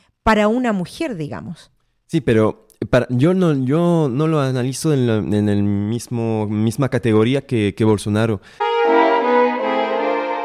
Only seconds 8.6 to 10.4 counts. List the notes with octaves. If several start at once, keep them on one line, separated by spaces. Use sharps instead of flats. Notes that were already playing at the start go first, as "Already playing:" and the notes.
Already playing: G#4 A#4
A#3 C#4 E4 G4
B3 D#4 G#4 B4
A3 C4 E4 G#4 A#4 C5
D4 F4 G#4